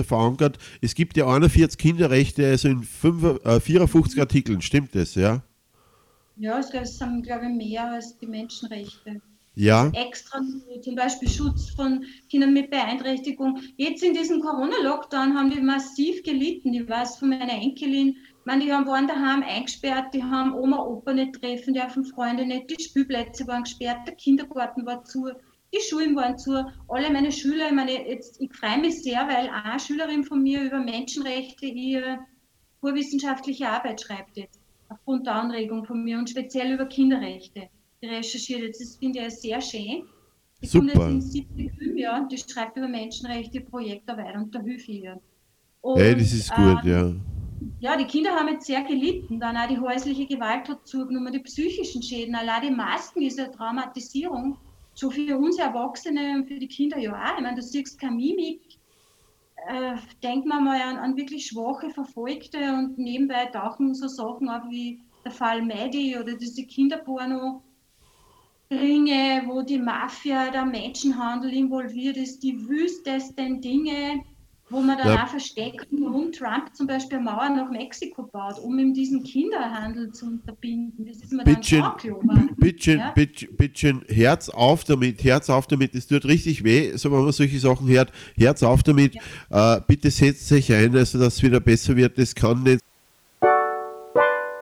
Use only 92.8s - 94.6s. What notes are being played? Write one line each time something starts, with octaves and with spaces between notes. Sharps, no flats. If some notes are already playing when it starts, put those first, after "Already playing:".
F#4 A4 D5 F#5
B4 D5 A5 C6